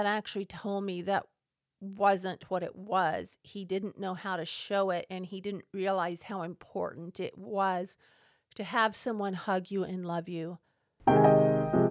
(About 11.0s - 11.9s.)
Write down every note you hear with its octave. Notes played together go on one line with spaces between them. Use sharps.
C3 D#3 G#3 G5
G#5
D#5 G5
C3 F3 G#3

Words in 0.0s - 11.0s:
actually told me that wasn't what it was. He didn't know how to show it, and he didn't realize how important it was to have someone hug you and love you